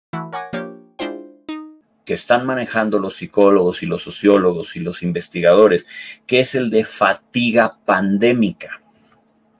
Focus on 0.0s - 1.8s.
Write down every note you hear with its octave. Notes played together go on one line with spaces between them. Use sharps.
E3 A3 E4 F#4
A#4 C#5 F#5 G#5 D6 A#6
F3 A#3 D4 G4 C#5
G#3 D4 E4 F4 C5 G5
D#4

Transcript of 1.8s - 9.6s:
que están manejando los psicólogos y los sociólogos y los investigadores, que es el de fatiga pandémica.